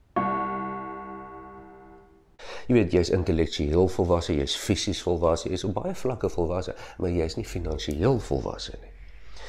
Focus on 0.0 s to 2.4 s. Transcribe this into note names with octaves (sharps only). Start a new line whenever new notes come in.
C2 C#6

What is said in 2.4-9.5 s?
Jy weet jy's intellektueel volwasse, jy's fisies volwasse, jy's op baie vlakke volwasse, maar jy's nie finansiëel volwasse nie.